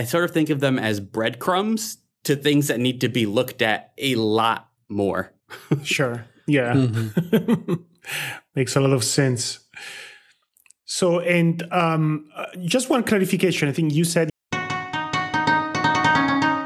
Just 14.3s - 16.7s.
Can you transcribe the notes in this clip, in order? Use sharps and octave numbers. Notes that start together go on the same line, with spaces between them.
F#4
F#4
D#4
F#4
D#4
D#4
F#4
D#4
F#4
D#4
C#4
C#4
D#4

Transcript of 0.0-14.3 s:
sort of think of them as breadcrumbs to things that need to be looked at a lot more. Sure. Yeah. Mm-hmm. Makes a lot of sense. So, and um, uh, just one clarification. I think you said